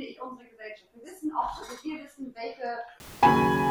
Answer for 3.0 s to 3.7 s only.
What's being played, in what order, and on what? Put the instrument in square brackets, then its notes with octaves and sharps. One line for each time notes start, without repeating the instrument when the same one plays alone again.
[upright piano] D#2 C#3 F#3 G#5 B5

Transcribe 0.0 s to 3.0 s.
ich unsere Gesellschaft. Wir wissen auch, also wir wissen, welche